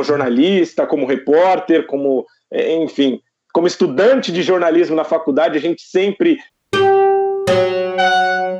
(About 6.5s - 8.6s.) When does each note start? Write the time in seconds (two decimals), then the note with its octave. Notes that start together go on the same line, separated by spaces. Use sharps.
6.73 G4
7.47 F#3
7.98 F#5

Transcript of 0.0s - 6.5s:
jornalista, como repórter, como, é, enfim, como estudante de jornalismo na faculdade, a gente sempre.